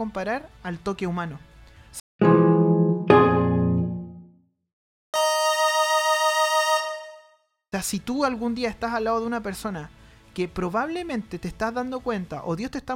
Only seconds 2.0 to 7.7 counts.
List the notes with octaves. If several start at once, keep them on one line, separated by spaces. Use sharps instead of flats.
E3 F3 G#3
F2 A#2 G#4 D5 G#5 C6
D#5 A#5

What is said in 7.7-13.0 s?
sea, si tú algún día estás al lado de una persona que probablemente te estás dando cuenta o Dios te está